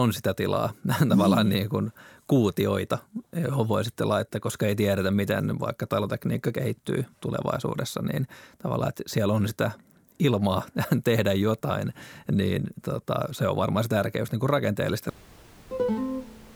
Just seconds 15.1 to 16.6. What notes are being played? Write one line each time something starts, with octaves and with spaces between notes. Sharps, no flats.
C5
B4
A3
C4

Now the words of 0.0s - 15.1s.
on sitä tilaa, tavallaan niin kuin kuutioita, johon voi sitten laittaa, koska ei tiedetä, miten vaikka talotekniikka kehittyy tulevaisuudessa, niin tavallaan, että siellä on sitä ilmaa tehdä jotain, niin tota, se on varmaan se tärkeys niin kuin rakenteellisesti